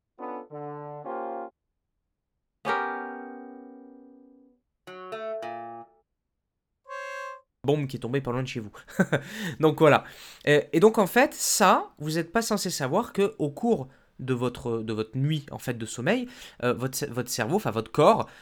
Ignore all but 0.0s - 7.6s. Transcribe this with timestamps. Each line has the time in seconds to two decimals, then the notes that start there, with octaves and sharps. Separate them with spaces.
0.18 B3 C#4 D4 F4 A4
0.50 D3
1.04 A#3 C#4 F4 G4 C5
2.65 B3 C#4 G4 A#4
4.87 F#3
5.12 A3
5.42 A#2
6.87 C5 C#5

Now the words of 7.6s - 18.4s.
bombe qui est tombée pas loin de chez vous. donc voilà. et donc en fait, ça, vous n'êtes pas censé savoir que au cours de votre, de votre nuit en fait de sommeil, euh, votre, votre cerveau, enfin votre corps,